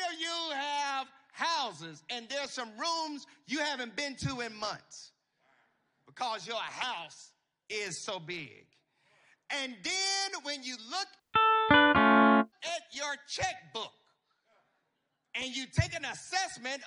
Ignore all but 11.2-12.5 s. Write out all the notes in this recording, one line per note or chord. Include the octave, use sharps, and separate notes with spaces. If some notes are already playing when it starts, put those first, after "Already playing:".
A4
D4 B4
A3 C#4 F4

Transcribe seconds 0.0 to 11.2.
of you have houses and there's some rooms you haven't been to in months because your house is so big? And then when you look